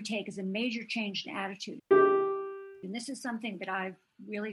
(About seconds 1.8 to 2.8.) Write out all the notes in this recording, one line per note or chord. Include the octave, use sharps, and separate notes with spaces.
G4